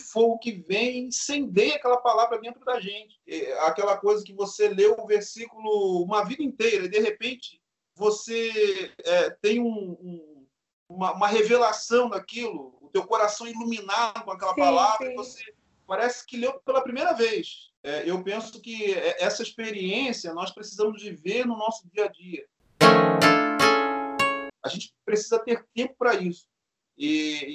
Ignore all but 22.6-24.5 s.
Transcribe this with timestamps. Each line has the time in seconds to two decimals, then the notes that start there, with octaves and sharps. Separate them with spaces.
22.81 D#3 F3 A3 C#4 D#5 G#5
23.22 D4 E4 F4 A4
23.59 C#4 G#4 A4 G#5
24.19 C#5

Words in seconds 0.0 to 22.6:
fogo que vem e incendeia aquela palavra dentro da gente. É aquela coisa que você leu o versículo uma vida inteira e, de repente, você é, tem um, um, uma, uma, revelação daquilo, o teu coração iluminado com aquela sim, palavra, sim. e você parece que leu pela primeira vez. É, eu penso que essa experiência nós precisamos viver no nosso dia a dia.